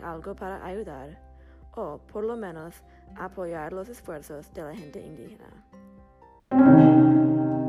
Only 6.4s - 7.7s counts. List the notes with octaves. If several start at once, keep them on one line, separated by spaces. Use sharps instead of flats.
C4
C#4
C3 D#3 D#4